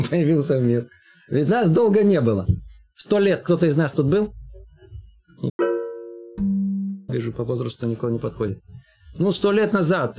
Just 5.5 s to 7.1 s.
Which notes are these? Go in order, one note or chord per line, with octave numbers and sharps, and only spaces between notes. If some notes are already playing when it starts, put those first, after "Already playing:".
F4 A#4 C#5
G3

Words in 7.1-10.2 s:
вижу, по возрасту никого не подходит. Ну, сто лет назад,